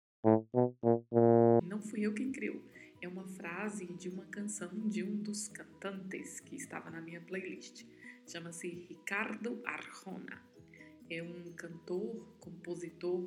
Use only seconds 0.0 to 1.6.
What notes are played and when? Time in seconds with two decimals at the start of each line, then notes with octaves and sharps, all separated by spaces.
0.25 A2
0.55 B2
0.84 A#2
1.14 A#2